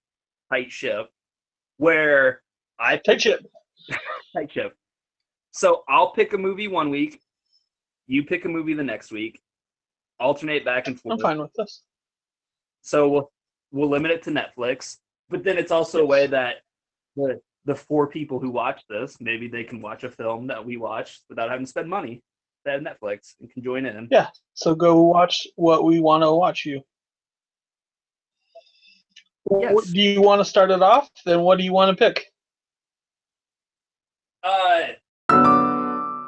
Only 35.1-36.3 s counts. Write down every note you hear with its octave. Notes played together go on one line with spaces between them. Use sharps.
D3 F#3 B3 E6
D6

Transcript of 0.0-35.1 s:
tight ship. Where I Take shit. tight ship. So I'll pick a movie one week, you pick a movie the next week, alternate back and forth. I'm fine with this. So we'll we'll limit it to Netflix. But then it's also a way that the the four people who watch this, maybe they can watch a film that we watched without having to spend money. Have Netflix and can join in. Yeah. So go watch what we want to watch you. Yes. What- Do you want to start it off? Then what do you want to pick? Uh,